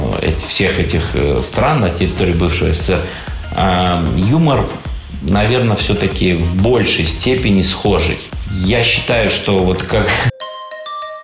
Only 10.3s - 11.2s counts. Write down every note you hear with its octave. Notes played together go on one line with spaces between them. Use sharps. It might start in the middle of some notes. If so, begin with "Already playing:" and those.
Already playing: C5
D#5 C6
D#5
D6
D#5